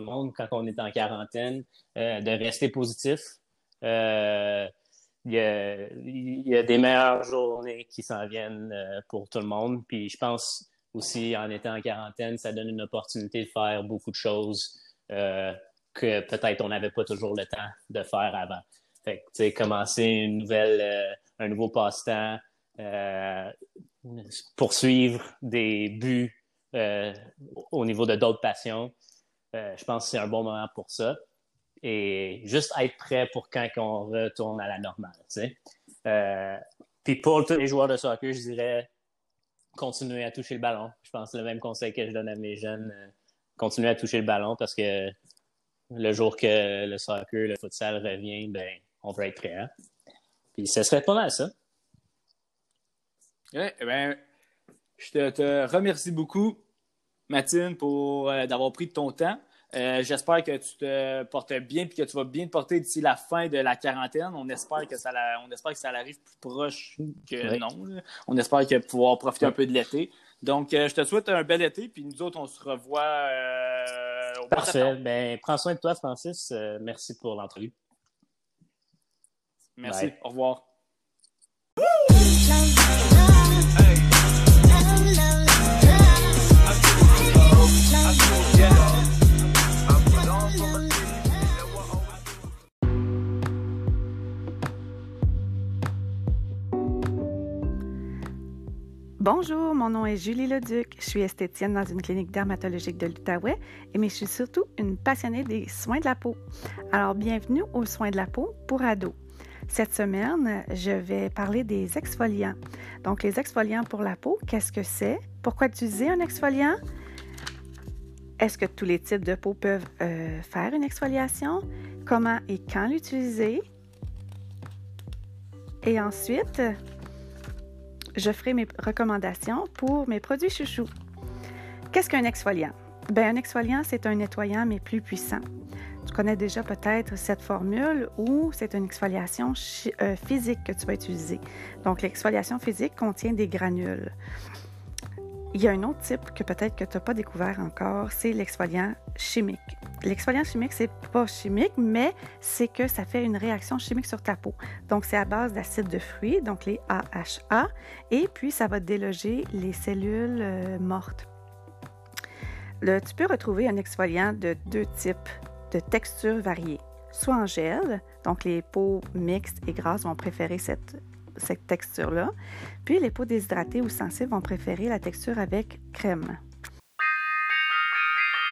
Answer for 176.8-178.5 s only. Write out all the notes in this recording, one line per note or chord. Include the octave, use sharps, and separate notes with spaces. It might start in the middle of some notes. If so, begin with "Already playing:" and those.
D#6 G6 A6 A#6 C7 D#7
G6 G#6 A#6 C#7 F7
D#6 F6 B6
D6 G#6 A6 D7 D#7
G#6 B6 C7 D7 D#7
D6 D#6 A6 A#6 G7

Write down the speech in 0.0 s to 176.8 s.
monde, quand on est en quarantaine, euh, de rester positif. Euh, il y, a, il y, a, des meilleures journées qui s'en viennent euh, pour tout le monde. Puis je pense aussi, en étant en quarantaine, ça donne une opportunité de faire beaucoup de choses euh, que peut-être on n'avait pas toujours le temps de faire avant. Fait que, commencer une nouvelle, euh, un nouveau passe-temps, euh, poursuivre des buts au niveau de d'autres passions. Je pense que c'est un bon moment pour ça. Et juste être prêt pour quand on retourne à la normale. Puis pour tous les joueurs de soccer, je dirais continuer à toucher le ballon. Je pense que c'est le même conseil que je donne à mes jeunes. Euh, continuer à toucher le ballon parce que le jour que le soccer, le futsal revient, ben, on va être prêt. Hein? Puis ce serait pas mal ça. Ouais, ben, je te, remercie beaucoup, Mathilde, pour euh, d'avoir pris ton temps. Euh, J'espère que tu te portes bien et que tu vas bien te porter d'ici la fin de la quarantaine. On espère que ça, la, on espère que ça arrive plus proche que Oui. non. là. On espère que pouvoir profiter un peu de l'été. Donc, euh, je te souhaite un bel été, puis nous autres, on se revoit euh, au Parfait. Ben, prends soin de toi, Francis. Euh, merci pour l'entrevue. Merci. Bye. Au revoir. Bonjour, mon nom est Julie Leduc. Je suis esthétienne dans une clinique dermatologique de l'Outaouais, et mais je suis surtout une passionnée des soins de la peau. Alors, bienvenue aux soins de la peau pour ados. Cette semaine, je vais parler des exfoliants. Donc, les exfoliants pour la peau, qu'est-ce que c'est? Pourquoi utiliser un exfoliant? Est-ce que tous les types de peau peuvent euh, faire une exfoliation? Comment et quand l'utiliser? Et ensuite, je ferai mes recommandations pour mes produits chouchous. Qu'est-ce qu'un exfoliant? Ben, un exfoliant, c'est un nettoyant, mais plus puissant. Tu connais déjà peut-être cette formule où c'est une exfoliation euh, physique que tu vas utiliser. Donc, l'exfoliation physique contient des granules. Il y a un autre type que peut-être que tu n'as pas découvert encore, c'est l'exfoliant chimique. L'exfoliant chimique, c'est pas chimique, mais c'est que ça fait une réaction chimique sur ta peau. Donc, c'est à base d'acide de fruits, donc les AHA, et puis ça va déloger les cellules euh, mortes. Tu peux retrouver un exfoliant de deux types de textures variées, soit en gel, donc les peaux mixtes et grasses vont préférer cette, cette texture-là, puis les peaux déshydratées ou sensibles vont préférer la texture avec crème.